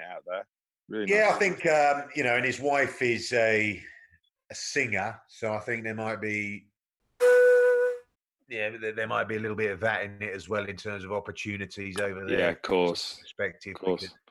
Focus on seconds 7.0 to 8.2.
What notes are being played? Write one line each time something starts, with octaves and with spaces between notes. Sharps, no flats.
B4